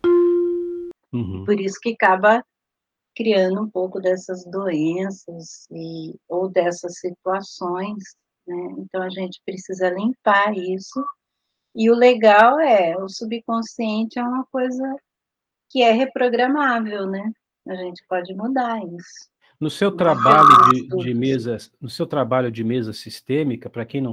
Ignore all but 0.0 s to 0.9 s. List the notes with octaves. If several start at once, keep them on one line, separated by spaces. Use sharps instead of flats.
F4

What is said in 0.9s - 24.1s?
Uhum. Por isso que acaba criando um pouco dessas doenças e, ou dessas situações, né? Então a gente precisa limpar isso. E o legal é, o subconsciente é uma coisa que é reprogramável, né? A gente pode mudar isso. No seu trabalho de, de mesa, no seu trabalho de mesa sistêmica, para quem não